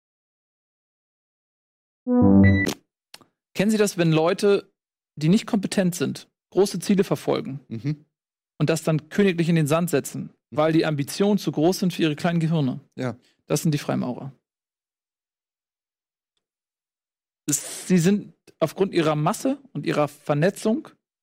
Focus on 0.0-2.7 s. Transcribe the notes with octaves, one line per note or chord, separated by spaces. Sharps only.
B3
G2
B6